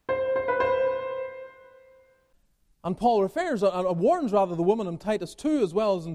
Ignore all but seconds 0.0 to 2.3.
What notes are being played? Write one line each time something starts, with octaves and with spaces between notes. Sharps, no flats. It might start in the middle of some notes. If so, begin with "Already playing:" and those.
C5
C5
B4
C5